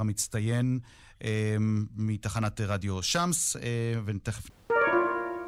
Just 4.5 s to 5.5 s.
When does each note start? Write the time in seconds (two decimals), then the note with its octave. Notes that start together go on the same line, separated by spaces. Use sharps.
4.70 A#4
4.76 D5
4.81 C#5
4.87 E4
4.93 F4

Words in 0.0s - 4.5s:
המצטיין מתחנת רדיו שמס, ותכף